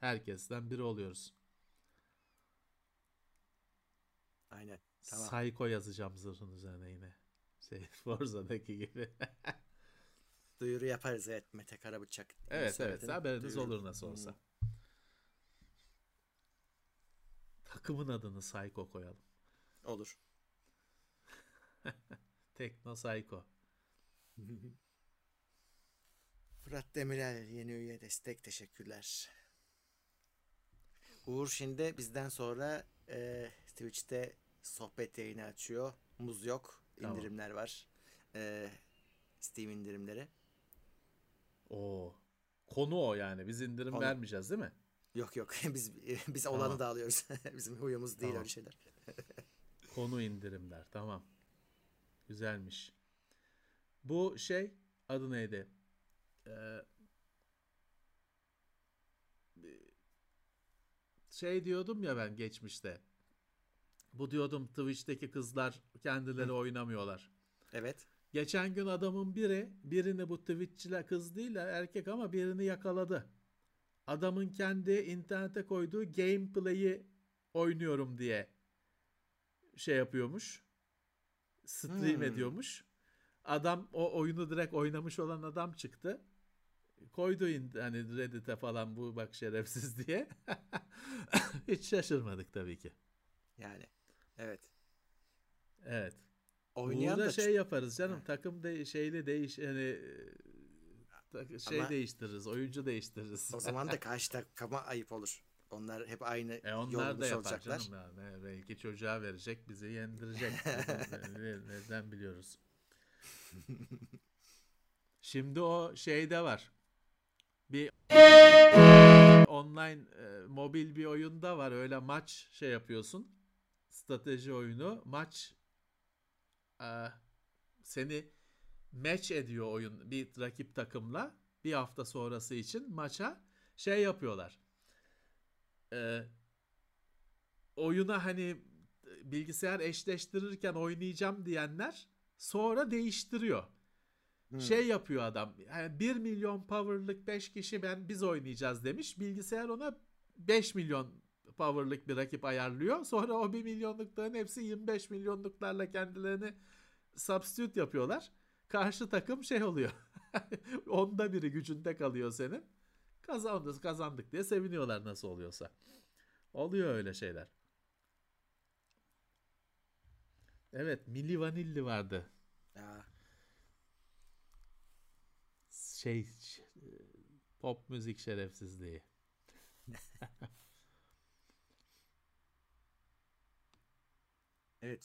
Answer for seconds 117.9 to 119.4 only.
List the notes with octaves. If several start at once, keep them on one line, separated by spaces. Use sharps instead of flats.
D#4 D#5
E3 G#3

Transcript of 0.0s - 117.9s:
Herkesten biri oluyoruz. Aynen. Tamam. Psycho yazacağım zırhın üzerine yine. Şey, Forza'daki gibi. Duyuru yaparız evet Mete Karabıçak. Evet evet haberiniz Duyuru. olur nasıl olsa. Hmm. Takımın adını Psycho koyalım. Olur. Tekno Psycho. Fırat Demirel yeni üye destek teşekkürler. Uğur şimdi bizden sonra e, Twitch'te sohbet yayını açıyor. Muz yok. indirimler tamam. var. E, Steam indirimleri. O konu o yani. Biz indirim konu. vermeyeceğiz değil mi? Yok yok. biz biz tamam. olanı dağılıyoruz. Bizim huyumuz değil tamam. öyle şeyler. konu indirimler. Tamam. Güzelmiş. Bu şey adı neydi? Ee, şey diyordum ya ben geçmişte. Bu diyordum Twitch'teki kızlar kendileri Hı. oynamıyorlar. Evet. Geçen gün adamın biri birini bu Twitch'çiler kız değil erkek ama birini yakaladı. Adamın kendi internete koyduğu gameplay'i oynuyorum diye şey yapıyormuş. Stream hmm. ediyormuş. Adam o oyunu direkt oynamış olan adam çıktı. Koydu hani Reddit'e falan bu bak şerefsiz diye. Hiç şaşırmadık tabii ki. Yani evet. Evet. Oynayan Burada da şey yaparız canım ha. takım de şeyli değiş hani şey Ama değiştiririz, oyuncu değiştiririz. O zaman da karşı takıma ayıp olur. Onlar hep aynı e onlar da yapar olacaklar. canım yani. Belki çocuğa verecek, bizi yendirecek. Neden biliyoruz. Şimdi o şeyde var. Bir